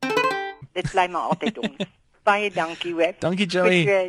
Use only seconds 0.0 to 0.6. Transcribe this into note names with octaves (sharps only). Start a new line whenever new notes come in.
C4
A4
B4
C5
G4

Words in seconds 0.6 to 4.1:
Ja, dit bly maar altyd ons. Baie dankie hoor. Dankie Joey.